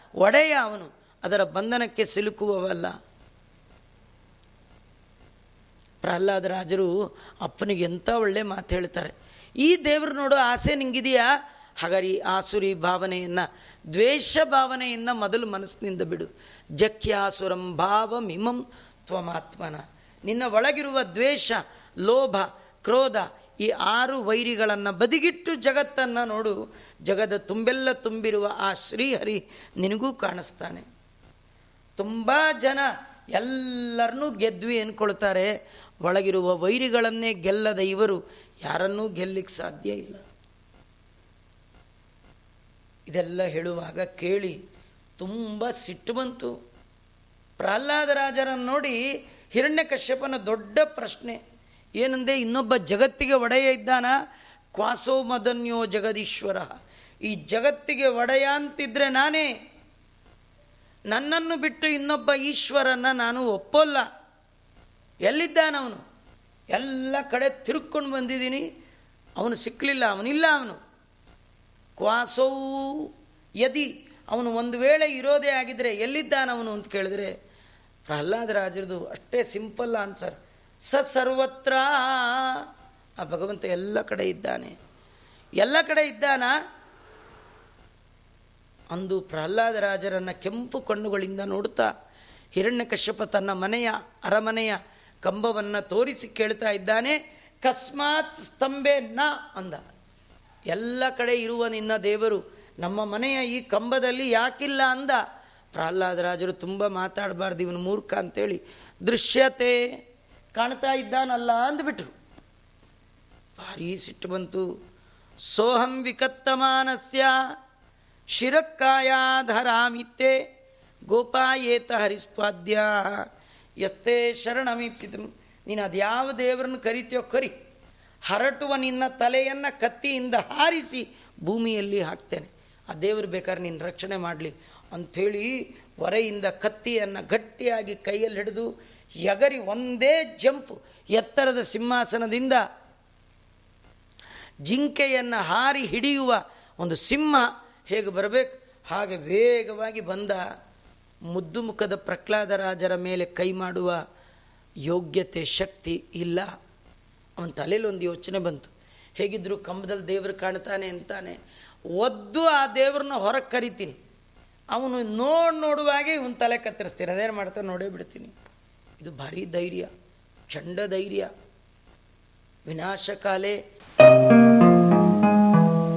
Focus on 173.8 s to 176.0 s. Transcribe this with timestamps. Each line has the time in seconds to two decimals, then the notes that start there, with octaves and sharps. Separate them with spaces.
174.00 C3 D#5
174.30 A#3
174.61 F3
174.91 G#2
175.23 G#3
175.54 E3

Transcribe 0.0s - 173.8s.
ಒಡೆಯ ಅವನು, ಅದರ ಬಂಧನಕ್ಕೆ ಸಿಲುಕುವವಲ್ಲ. ಪ್ರಹ್ಲಾದ ರಾಜರು ಅಪ್ಪನಿಗೆ ಎಂಥ ಒಳ್ಳೆ ಮಾತು ಹೇಳ್ತಾರೆ. ಈ ದೇವರು ನೋಡೋ ಆಸೆ ನಿಂಗಿದೆಯಾ? ಹಾಗಾರಿ ಆಸುರಿ ಭಾವನೆಯನ್ನು, ದ್ವೇಷ ಭಾವನೆಯನ್ನು ಮೊದಲು ಮನಸ್ಸಿನಿಂದ ಬಿಡು. ಜಖ್ಯಾಸುರಂ ಭಾವಮಿಮಂ ತ್ವಮಾತ್ಮನ ನಿನ್ನ ಒಳಗಿರುವ ದ್ವೇಷ, ಲೋಭ, ಕ್ರೋಧ ಈ ಆರು ವೈರಿಗಳನ್ನು ಬದಿಗಿಟ್ಟು ಜಗತ್ತನ್ನು ನೋಡು. ಜಗದ ತುಂಬೆಲ್ಲ ತುಂಬಿರುವ ಆ ಶ್ರೀಹರಿ ನಿನಗೂ ಕಾಣಿಸ್ತಾನೆ. ತುಂಬ ಜನ ಎಲ್ಲರನ್ನೂ ಗೆದ್ವಿ ಅಂದ್ಕೊಳ್ತಾರೆ ಒಳಗಿರುವ ವೈರಿಗಳನ್ನೇ ಗೆಲ್ಲದ ಇವರು ಯಾರನ್ನೂ ಗೆಲ್ಲಿಕ್ಕೆ ಸಾಧ್ಯ ಇಲ್ಲ. ಇದೆಲ್ಲ ಹೇಳುವಾಗ ಕೇಳಿ ತುಂಬ ಸಿಟ್ಟು ಬಂತು. ಪ್ರಹ್ಲಾದರಾಜರನ್ನು ನೋಡಿ ಹಿರಣ್ಯಕಶ್ಯಪನ ದೊಡ್ಡ ಪ್ರಶ್ನೆ. ಏನಂದೆ, ಇನ್ನೊಬ್ಬ ಜಗತ್ತಿಗೆ ಒಡೆಯ ಇದ್ದಾನ? ಕ್ವಾಸೋ ಮದನ್ಯೋ ಜಗದೀಶ್ವರ. ಈ ಜಗತ್ತಿಗೆ ಒಡೆಯ ಅಂತಿದ್ರೆ ನಾನೇ. ನನ್ನನ್ನು ಬಿಟ್ಟು ಇನ್ನೊಬ್ಬ ಈಶ್ವರನ ನಾನು ಒಪ್ಪೋಲ್ಲ. ಎಲ್ಲಿದ್ದಾನವನು ಎಲ್ಲ ಕಡೆ ತಿರುಕ್ಕೊಂಡು ಬಂದಿದ್ದೀನಿ. ಅವನು ಸಿಕ್ಕಲಿಲ್ಲ, ಅವನಿಲ್ಲ ಅವನು. ಕ್ವಾಸೋ ಯದಿ, ಅವನು ಒಂದು ವೇಳೆ ಇರೋದೇ ಆಗಿದ್ದರೆ ಎಲ್ಲಿದ್ದಾನವನು ಅಂತ ಕೇಳಿದ್ರೆ ಪ್ರಹ್ಲಾದ ರಾಜರದು ಅಷ್ಟೇ ಸಿಂಪಲ್ ಆನ್ಸರ್. ಸ ಸರ್ವತ್ರ ಆ ಭಗವಂತ ಎಲ್ಲ ಕಡೆ ಇದ್ದಾನೆ. ಎಲ್ಲ ಕಡೆ ಇದ್ದಾನ? ಅಂದು ಪ್ರಹ್ಲಾದ ರಾಜರನ್ನು ಕೆಂಪು ಕಣ್ಣುಗಳಿಂದ ನೋಡುತ್ತಾ ಹಿರಣ್ಯಕಶ್ಯಪ ತನ್ನ ಮನೆಯ ಅರಮನೆಯ ಕಂಬವನ್ನು ತೋರಿಸಿ ಕೇಳ್ತಾ ಇದ್ದಾನೆ, ಕಸ್ಮಾತ್ ಸ್ತಂಭೆ ನ ಅಂದ. ಎಲ್ಲ ಕಡೆ ಇರುವ ನಿನ್ನ ದೇವರು ನಮ್ಮ ಮನೆಯ ಈ ಕಂಬದಲ್ಲಿ ಯಾಕಿಲ್ಲ ಅಂದ. ಪ್ರಹ್ಲಾದರಾಜರು ತುಂಬ ಮಾತಾಡಬಾರ್ದು, ಇವನು ಮೂರ್ಖ ಅಂತೇಳಿ. ದೃಶ್ಯತೆ ಕಾಣ್ತಾ ಇದ್ದಾನಲ್ಲ ಅಂದ್ಬಿಟ್ರು. ಭಾರಿ ಸಿಟ್ಟು ಬಂತು. ಸೋಹಂ ವಿಕತ್ತಮಾನಸ್ಯ ಶಿರಕ್ಕಾಯಾಧರಾಮಿತ್ತೆ ಗೋಪಾಯೇತ ಹರಿಸ್ವಾದ್ಯ. ಎಸ್ತೇ ಶರಣಮೀಪ್ಸಿತ ನೀನು ಅದ್ಯಾವ ದೇವರನ್ನು ಕರಿತೀಯೋ ಕರಿ. ಹರಟುವ ನಿನ್ನ ತಲೆಯನ್ನು ಕತ್ತಿಯಿಂದ ಹಾರಿಸಿ ಭೂಮಿಯಲ್ಲಿ ಹಾಕ್ತೇನೆ. ಆ ದೇವರು ಬೇಕಾದ್ರೆ ನಿನ್ನ ರಕ್ಷಣೆ ಮಾಡಲಿ. ಅಂಥೇಳಿ ಹೊರೆಯಿಂದ ಕತ್ತಿಯನ್ನು ಗಟ್ಟಿಯಾಗಿ ಕೈಯಲ್ಲಿ ಹಿಡಿದು ಎಗರಿ ಒಂದೇ ಜಂಪ್ ಎತ್ತರದ ಸಿಂಹಾಸನದಿಂದ ಜಿಂಕೆಯನ್ನು ಹಾರಿ ಹಿಡಿಯುವ ಒಂದು ಸಿಂಹ ಹೇಗೆ ಬರಬೇಕು? ಹಾಗೆ ವೇಗವಾಗಿ ಬಂದ ಮುದ್ದು ಮುಖದ ಪ್ರಹ್ಲಾದರಾಜರ ಮೇಲೆ ಕೈ ಮಾಡುವ ಯೋಗ್ಯತೆ, ಶಕ್ತಿ ಇಲ್ಲ. ಅವನ ತಲೆಯಲ್ಲಿ ಒಂದು ಯೋಚನೆ ಬಂತು. ಹೇಗಿದ್ದರೂ ಕಂಬದಲ್ಲಿ ದೇವರು ಕಾಣ್ತಾನೆ ಅಂತಾನೆ. ಒದ್ದು ಆ ದೇವ್ರನ್ನ ಹೊರಗೆ ಕರಿತೀನಿ. ಅವನು ನೋಡಿ ನೋಡುವಾಗೆ ಇವನು ತಲೆ ಕತ್ತರಿಸ್ತೀನಿ ಅದೇನು ಮಾಡ್ತಾರೆ ನೋಡೇ ಬಿಡ್ತೀನಿ. ಇದು ಭಾರಿ ಧೈರ್ಯ ಚಂಡ ಧೈರ್ಯ. ವಿನಾಶಕಾಲೆ